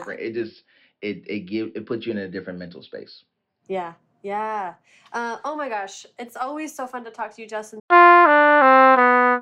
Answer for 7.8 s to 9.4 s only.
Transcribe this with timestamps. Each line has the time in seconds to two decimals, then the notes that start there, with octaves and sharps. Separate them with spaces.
7.91 F4
8.26 D4
8.61 C4
8.97 B3